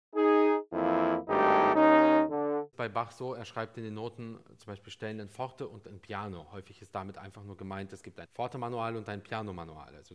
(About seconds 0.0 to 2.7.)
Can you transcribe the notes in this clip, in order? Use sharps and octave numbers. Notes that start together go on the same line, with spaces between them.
D#4 G#4
F2 E3 A#3 E4
G#1 G2 A3 D#4 G4
D#2 C#4 D#4
D3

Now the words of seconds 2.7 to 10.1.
bei Bach so, er schreibt in den Noten zum Beispiel Stellen ein Forte und ein Piano. Häufig ist damit einfach nur gemeint, es gibt ein Forte-Manual und ein Piano-Manual, also